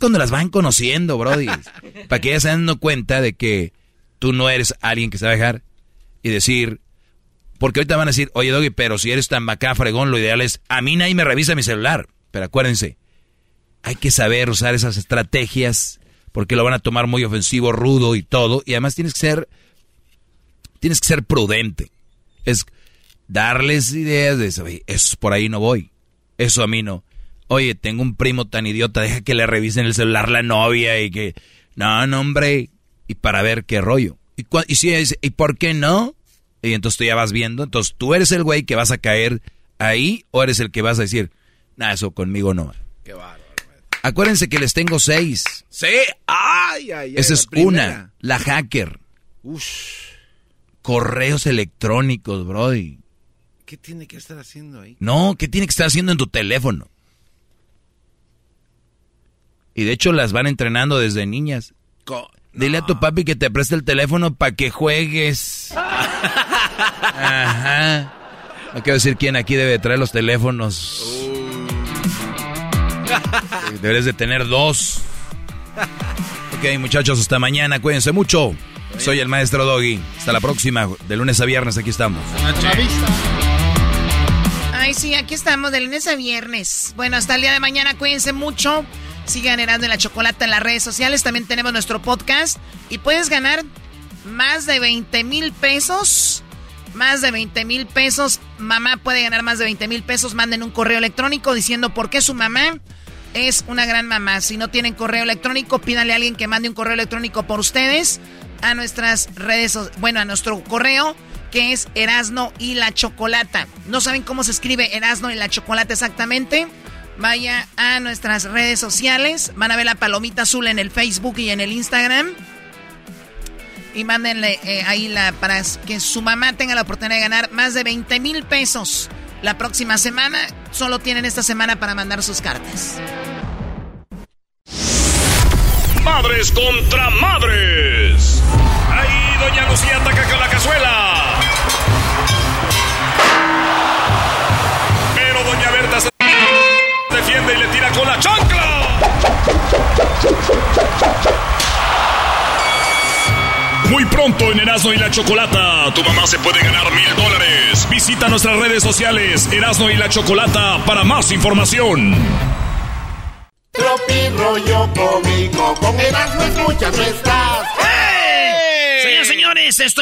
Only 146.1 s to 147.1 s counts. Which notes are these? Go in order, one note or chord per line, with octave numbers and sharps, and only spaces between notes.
B3
E4
A#4
A3
C5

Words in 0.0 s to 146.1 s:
cuando las van conociendo, brody. Para que ellas se den cuenta de que tú no eres alguien que se va a dejar y decir, porque ahorita van a decir, oye Doggy, pero si eres tan bacá, fregón, lo ideal es, a mí nadie me revisa mi celular. Pero acuérdense, hay que saber usar esas estrategias porque lo van a tomar muy ofensivo, rudo y todo. Y además tienes que ser, tienes que ser prudente. Es darles ideas de eso, eso por ahí no voy. Eso a mí no. Oye, tengo un primo tan idiota, deja que le revisen el celular la novia y que... No, no, hombre, y para ver qué rollo. Y, y si dice, ¿y por qué no? Y entonces tú ya vas viendo. Entonces tú eres el güey que vas a caer ahí o eres el que vas a decir, nada, eso conmigo no. Qué bárbaro. Acuérdense que les tengo seis. Sí. Ay, ay. Esa es primera. una, la hacker. Ush. Correos electrónicos, brody. ¿Qué tiene que estar haciendo ahí? No, ¿qué tiene que estar haciendo en tu teléfono? Y de hecho las van entrenando desde niñas. Co- Dile a tu papi que te preste el teléfono para que juegues. Ajá. No quiero decir quién aquí debe traer los teléfonos. Debes de tener dos. Ok, muchachos, hasta mañana. Cuídense mucho. Soy el maestro Doggy. Hasta la próxima. De lunes a viernes aquí estamos. Ay, sí, aquí estamos de lunes a viernes. Bueno, hasta el día de mañana, cuídense mucho. Sigan ganando la chocolate en las redes sociales. También tenemos nuestro podcast. Y puedes ganar más de 20 mil pesos. Más de 20 mil pesos. Mamá puede ganar más de 20 mil pesos. Manden un correo electrónico diciendo por qué su mamá es una gran mamá. Si no tienen correo electrónico, pídanle a alguien que mande un correo electrónico por ustedes a nuestras redes, bueno, a nuestro correo que es Erasno y la Chocolata. ¿No saben cómo se escribe Erasno y la Chocolata exactamente? Vaya a nuestras redes sociales, van a ver la palomita azul en el Facebook y en el Instagram. Y mándenle eh, ahí la para que su mamá tenga la oportunidad de ganar más de 20 mil pesos la próxima semana. Solo tienen esta semana para mandar sus cartas. Madres contra madres. Ahí doña Lucía ataca con la cazuela. Se